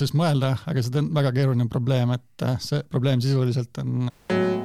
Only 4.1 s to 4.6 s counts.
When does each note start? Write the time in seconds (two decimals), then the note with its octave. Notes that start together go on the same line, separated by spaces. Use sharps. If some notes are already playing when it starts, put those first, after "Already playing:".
4.30 A2 F#3 G#3 B3